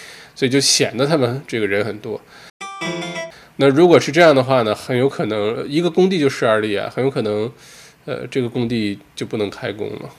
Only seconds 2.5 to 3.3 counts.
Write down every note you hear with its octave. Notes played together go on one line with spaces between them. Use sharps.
G4
F2 E3 E4
F4
E4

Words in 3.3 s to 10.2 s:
那如果是这样的话呢，很有可能一个工地就十二例啊，很有可能，呃，这个工地就不能开工了。